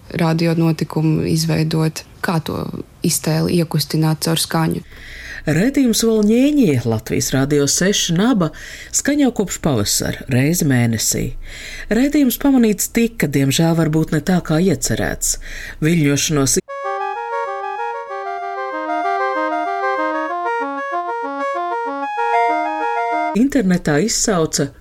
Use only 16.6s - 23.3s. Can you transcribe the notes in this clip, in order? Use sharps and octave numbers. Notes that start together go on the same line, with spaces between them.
C#5
G4
G#5
A#4
C#5
G4
G#5
A#4
C#5
G4
F5
G4
C5
D#4
F5
G4
C5
D#4
F5
G4
C5
D#4
C#5
F4
A#4
C#4
C#5
F4
A#4
C#4
C#5
F4
A#4
C#4
G#5
A#4
F5
D#4
G#5
A#4
F5
D#4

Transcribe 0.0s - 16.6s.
radio notikumu izveidot, kā to iztēli iekustināt caur skaņu. Redījums Volņēņie Latvijas Rādio 6 naba skan jau kopš pavasara, reizi mēnesī. Redījums pamanīts tika, diemžēl varbūt ne tā kā iecerēts. Viļņošanos